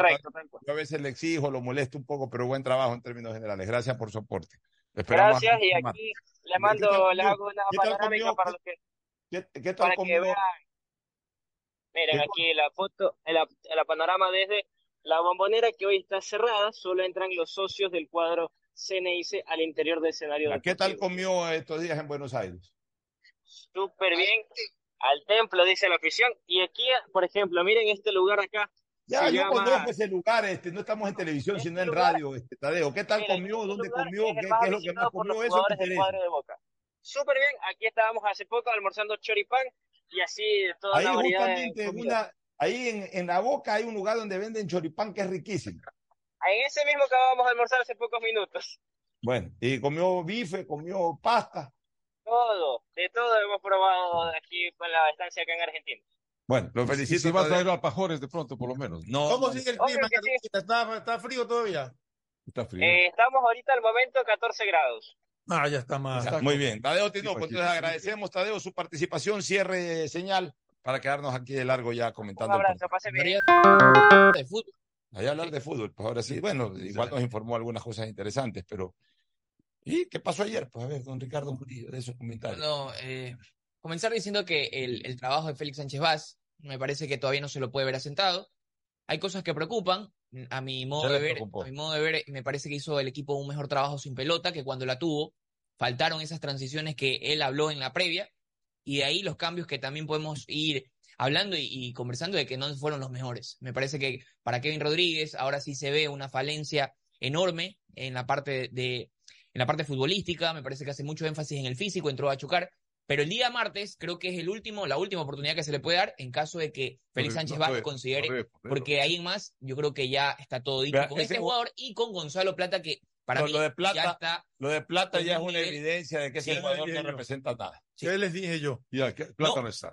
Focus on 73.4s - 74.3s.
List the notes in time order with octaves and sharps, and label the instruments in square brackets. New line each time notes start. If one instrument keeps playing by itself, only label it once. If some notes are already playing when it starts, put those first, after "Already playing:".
Already playing: [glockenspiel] G6
[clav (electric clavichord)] F4 [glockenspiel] C6
[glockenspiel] D6
[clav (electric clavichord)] G3 [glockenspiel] D#6
[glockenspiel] F6
[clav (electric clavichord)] C3 [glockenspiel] G6
[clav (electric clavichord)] G#4
[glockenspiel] G6
[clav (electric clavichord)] G3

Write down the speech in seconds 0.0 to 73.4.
Correcto. Yo a veces le exijo, lo molesto un poco, pero buen trabajo en términos generales. Gracias por su aporte. Esperamos Gracias y aquí le mando, le hago una ¿Qué tal panorámica para los que, ¿Qué, qué tal para que vean. Miren aquí la foto, la, la panorama desde la bombonera que hoy está cerrada, solo entran los socios del cuadro CNIC al interior del escenario. ¿Qué tal comió estos días en Buenos Aires? Súper bien, al templo, dice la afición. Y aquí, por ejemplo, miren este lugar acá, Ya, yo llama- conozco ese lugar, este, no estamos en televisión, sino en lugar- radio, este, Tadeo. ¿Qué tal comió? este ¿Dónde comió? ¿Qué, es lo que más comió? Eso del interesa. cuadro de Boca. Súper bien, aquí estábamos hace poco almorzando choripán y así toda Ahí de justamente, en comida. una, ahí en, en la boca hay un lugar donde venden choripán que es riquísimo. En ese mismo que acabamos de almorzar hace pocos minutos. Bueno, y comió bife, comió pasta. Todo, de todo hemos probado aquí con la estancia acá en Argentina. Bueno, lo Y felicito. si va a traer alpajores de pronto, por lo menos. No, ¿Cómo sigue el clima? sí. ¿Está, está frío todavía? Está frío. Eh, estamos ahorita al momento 14 grados. Ah, ya está más. Ya, Muy bien, Tadeo Tinoco, Paquito, entonces sí. agradecemos, Tadeo, su participación, cierre señal, para quedarnos aquí de largo ya Un comentando. el abrazo, pase bien.